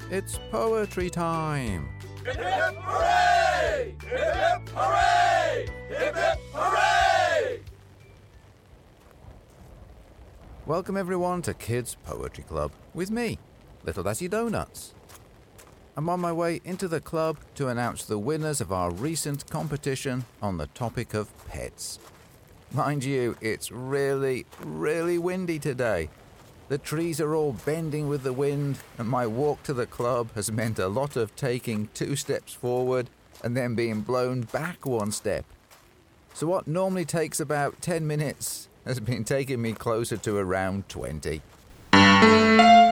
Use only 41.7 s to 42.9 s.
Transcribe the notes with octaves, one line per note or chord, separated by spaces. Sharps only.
G2
A3
F5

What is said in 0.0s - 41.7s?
It's poetry time. Hip hip hooray! Hip hip hooray! Hip hip hooray! Welcome, everyone, to Kids Poetry Club with me, Little Dazzy Donuts. I'm on my way into the club to announce the winners of our recent competition on the topic of pets. Mind you, it's really, really windy today. The trees are all bending with the wind, and my walk to the club has meant a lot of taking two steps forward and then being blown back one step. So, what normally takes about 10 minutes has been taking me closer to around 20.